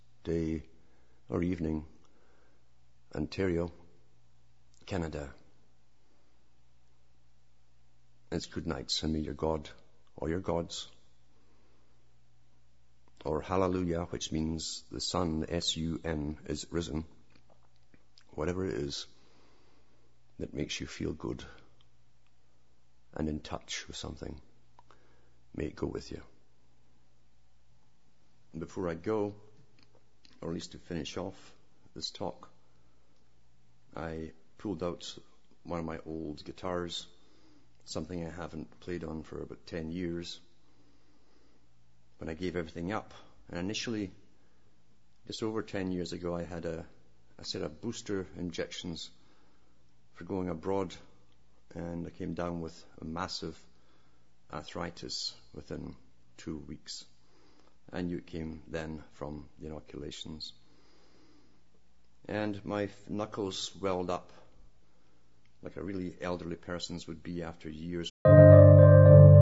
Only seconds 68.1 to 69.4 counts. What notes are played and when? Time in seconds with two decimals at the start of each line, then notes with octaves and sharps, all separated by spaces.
68.25 G2 D3 C5 D#5
68.52 D5
68.79 C5
69.06 G2 D3 D5